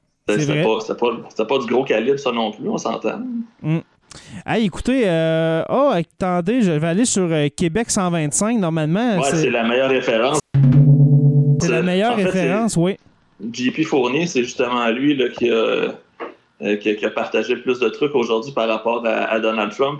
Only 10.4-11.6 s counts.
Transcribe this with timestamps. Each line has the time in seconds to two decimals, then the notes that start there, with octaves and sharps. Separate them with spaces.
10.54 C#3
10.63 B3
10.72 D3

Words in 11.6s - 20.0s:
C'est la meilleure référence, oui. JP Fournier, c'est justement lui là, qui, a, euh, qui, a, partagé plus de trucs aujourd'hui par rapport à, Donald Trump.